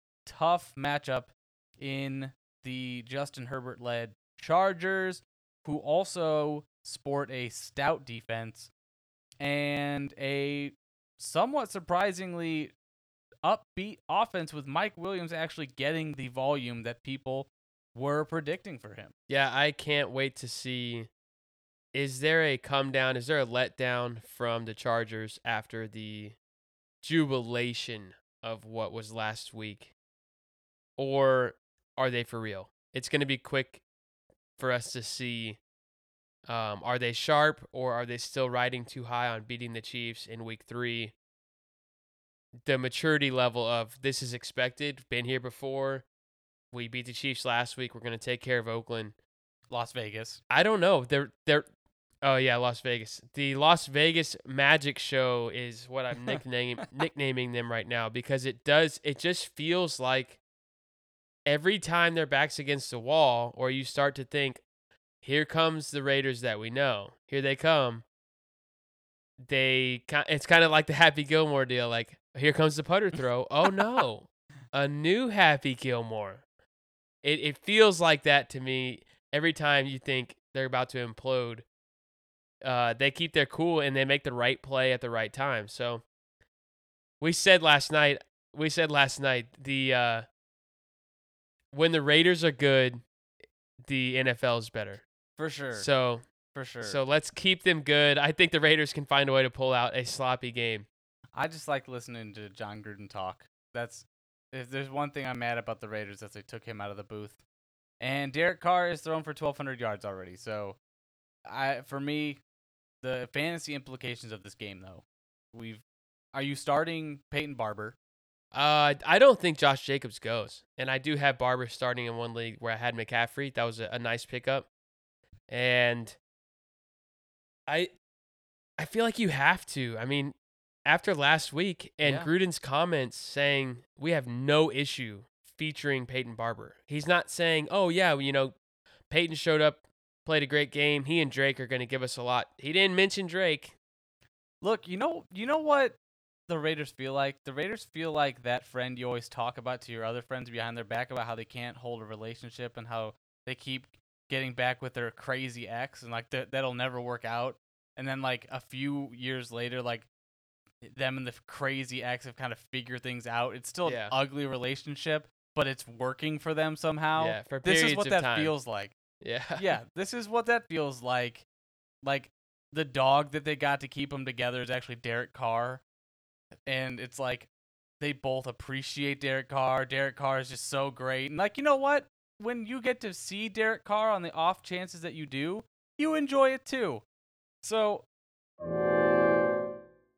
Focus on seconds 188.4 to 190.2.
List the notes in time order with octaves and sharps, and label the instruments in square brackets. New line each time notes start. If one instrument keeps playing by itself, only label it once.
[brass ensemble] A1 E2 B2 E3 C5 D5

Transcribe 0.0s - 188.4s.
tough matchup in the Justin Herbert led Chargers, who also sport a stout defense and a somewhat surprisingly upbeat offense with Mike Williams actually getting the volume that people were predicting for him. Yeah, I can't wait to see. Is there a come down? Is there a letdown from the Chargers after the jubilation of what was last week? Or are they for real? It's going to be quick for us to see. Um, are they sharp or are they still riding too high on beating the Chiefs in week three? The maturity level of this is expected, been here before. We beat the Chiefs last week. We're going to take care of Oakland. Las Vegas. I don't know. They're they're oh yeah, Las Vegas. The Las Vegas Magic Show is what I'm nicknaming nicknaming them right now because it does it just feels like every time their backs against the wall or you start to think here comes the Raiders that we know. Here they come. They it's kind of like the Happy Gilmore deal like here comes the putter throw. Oh no. A new Happy Gilmore. It it feels like that to me every time you think they're about to implode, uh, they keep their cool and they make the right play at the right time. So we said last night, we said last night, the uh, when the Raiders are good, the NFL is better. For sure. So for sure. so let's keep them good. I think the Raiders can find a way to pull out a sloppy game. I just like listening to Jon Gruden talk. That's if there's one thing I'm mad about the Raiders, that's they took him out of the booth. And Derek Carr is thrown for 1,200 yards already. So, I for me, the fantasy implications of this game though, we've are you starting Peyton Barber? Uh, I don't think Josh Jacobs goes, and I do have Barber starting in one league where I had McCaffrey. That was a, a nice pickup, and I, I feel like you have to. I mean, after last week and Yeah. Gruden's comments saying we have no issue featuring Peyton Barber. He's not saying, "Oh yeah, you know, Peyton showed up, played a great game. He and Drake are going to give us a lot." He didn't mention Drake. Look, you know, you know what the Raiders feel like. The Raiders feel like that friend you always talk about to your other friends behind their back about how they can't hold a relationship and how they keep getting back with their crazy ex and like that that'll never work out. And then like a few years later, like them and the crazy ex have kind of figured things out. It's still Yeah. an ugly relationship, but it's working for them somehow. yeah, for periods this is what of that time. feels like. Yeah. yeah, this is what that feels like. Like the dog that they got to keep them together is actually Derek Carr, and it's like they both appreciate Derek Carr. Derek Carr is just so great, and like you know what? When you get to see Derek Carr on the off chances that you do, you enjoy it too. So